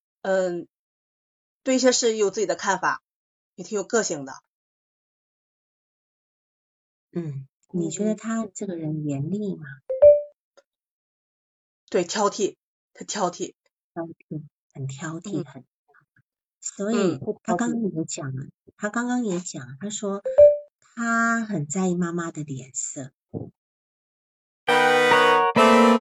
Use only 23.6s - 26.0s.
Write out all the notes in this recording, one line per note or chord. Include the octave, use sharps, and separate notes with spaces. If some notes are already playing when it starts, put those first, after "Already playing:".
D#3 B3 B4 G5
A#4 C#5 F#5
A3 A#3 C4 B4 D5 E5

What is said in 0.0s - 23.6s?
嗯对一些事有自己的看法，也挺有个性的。嗯，你觉得他这个人严厉吗？对，挑剔，他挑剔，挑剔，很挑剔，很。所以他刚刚也讲了，他刚刚也讲，他说他很在意妈妈的脸色。